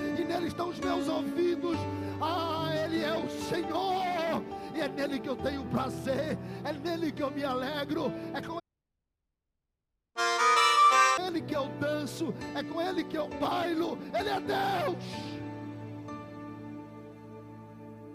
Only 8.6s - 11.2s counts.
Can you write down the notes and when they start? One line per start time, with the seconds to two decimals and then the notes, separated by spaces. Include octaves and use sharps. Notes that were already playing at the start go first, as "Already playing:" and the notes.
10.18 A#3 F4
10.38 B3 A#4
10.56 A#4 D5 E6
10.77 D6
10.91 C4 G4 C5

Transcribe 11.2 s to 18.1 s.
ele que eu danço, é com ele que eu bailo, ele é Deus.